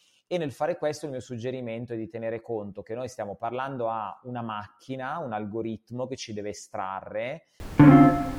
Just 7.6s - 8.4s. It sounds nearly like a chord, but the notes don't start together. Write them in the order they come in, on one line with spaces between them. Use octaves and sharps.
D3 C#4 C4 F4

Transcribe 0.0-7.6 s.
E nel fare questo il mio suggerimento è di tenere conto che noi stiamo parlando a una macchina, un algoritmo che ci deve estrarre